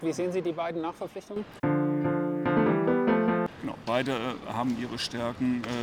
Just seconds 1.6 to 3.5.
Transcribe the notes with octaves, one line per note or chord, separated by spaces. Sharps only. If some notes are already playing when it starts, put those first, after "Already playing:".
D3 F3
D3 F3
D3 F3
A3
E3 G3
G3 B3
F3 A3
F3 A3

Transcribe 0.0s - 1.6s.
Wie sehen Sie die beiden Nachverpflichtungen?